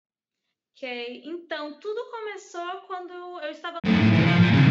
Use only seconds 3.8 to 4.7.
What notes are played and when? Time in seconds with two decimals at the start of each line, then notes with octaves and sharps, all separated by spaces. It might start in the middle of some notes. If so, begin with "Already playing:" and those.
3.85 F#2 A3
3.99 A2
4.13 C3 E3
4.26 F3
4.38 A#2
4.53 F2 C#3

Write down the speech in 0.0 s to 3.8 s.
Ok, então tudo começou quando eu estava